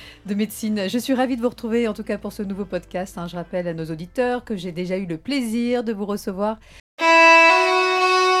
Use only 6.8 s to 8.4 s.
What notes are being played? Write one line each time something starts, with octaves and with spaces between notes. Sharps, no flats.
E4
F#4
F#4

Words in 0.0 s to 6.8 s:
de, médecine. Je suis ravie de vous retrouver, en tout cas pour ce nouveau podcast. Hein. Je rappelle à nos auditeurs que j'ai déjà eu le plaisir de vous recevoir